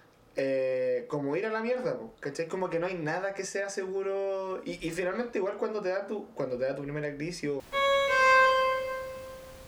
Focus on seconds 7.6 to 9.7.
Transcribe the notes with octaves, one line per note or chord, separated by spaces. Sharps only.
C#5
C5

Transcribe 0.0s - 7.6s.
eh, como ir a la mierda, po, ¿cachai? Como que no hay nada que sea seguro. Y, y finalmente, igual cuando te da tu, cuando te da tu primera crisis o